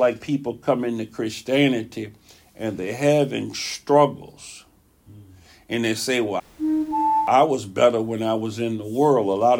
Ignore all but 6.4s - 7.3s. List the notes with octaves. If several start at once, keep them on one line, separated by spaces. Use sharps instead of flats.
D#4
A5